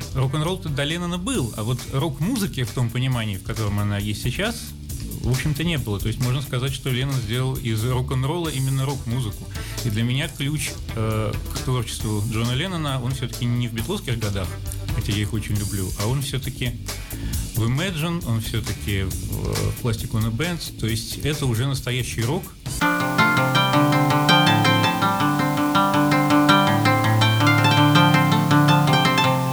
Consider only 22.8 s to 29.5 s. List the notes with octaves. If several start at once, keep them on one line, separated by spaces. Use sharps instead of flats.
F3 D4
C3
A3 F4
C3
G3 G5
D3
C4
D3
F3 G5
A2 A5
C4 G5
A2 A5
G3
D3
C4
D3
G3
D3
C4
D3
G3 G5
A2
C4
A2
A3 G5
D3
F5
C4
A5
G5
D3
F3 G5
C4
A3
D3
F3 A5
C3
G5
C4
A5
C3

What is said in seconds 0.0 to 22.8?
рок-н-ролл-то до Леннона был, а вот рок-музыки в том понимании, в котором она есть сейчас, в общем-то, не было. То есть можно сказать, что Леннон сделал из рок-н-ролла именно рок-музыку. И для меня ключ э, к творчеству Джона Леннона, он все-таки не в битловских годах, хотя я их очень люблю, а он все-таки в Imagine, он все-таки в Plastic Ono Bands, то есть это уже настоящий рок,